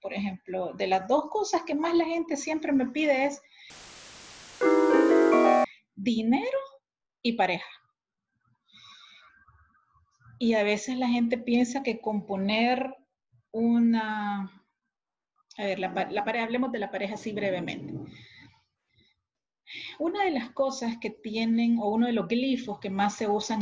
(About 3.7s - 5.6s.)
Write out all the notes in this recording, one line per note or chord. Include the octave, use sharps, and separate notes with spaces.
D#4 E4 G4 B4
C#4 E4 G#4 A#4 C5
E4 F#4 G#4 A#4 E5
B3 D#5 E5 C#6 D7
D5 D#5 F#5 G5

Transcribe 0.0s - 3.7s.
Por ejemplo, de las dos cosas que más la gente siempre me pide es